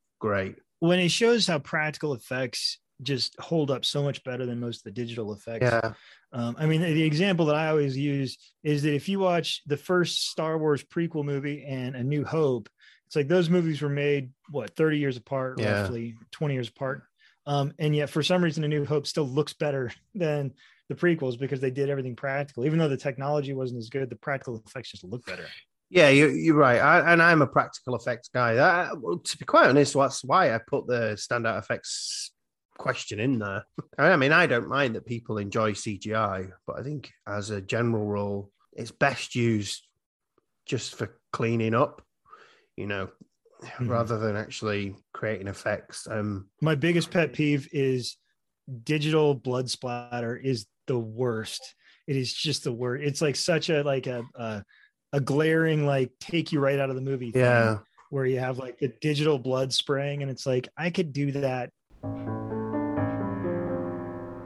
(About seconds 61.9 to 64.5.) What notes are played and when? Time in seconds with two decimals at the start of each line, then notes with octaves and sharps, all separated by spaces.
62.03 A1
62.26 A2
62.50 A3
62.73 D4
62.97 A1
63.20 G2
63.44 F3
63.66 C4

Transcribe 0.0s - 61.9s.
great. When it shows how practical effects just hold up so much better than most of the digital effects. Yeah, Um, I mean, the example that I always use is that if you watch the first Star Wars prequel movie and A New Hope, it's like those movies were made what 30 years apart, Yeah. roughly 20 years apart. Um, and yet, for some reason, A New Hope still looks better than the prequels because they did everything practical. Even though the technology wasn't as good, the practical effects just look better. Yeah, you, you're right. I, and I'm a practical effects guy. That, to be quite honest, that's why I put the standout effects question in there. I mean, I don't mind that people enjoy CGI, but I think as a general rule, it's best used just for cleaning up, you know, Mhm. rather than actually creating effects. Um, My biggest pet peeve is digital blood splatter is the worst. It is just the worst. It's like such a like a a, a glaring like take you right out of the movie. thing, yeah, where you have like the digital blood spraying, and it's like I could do that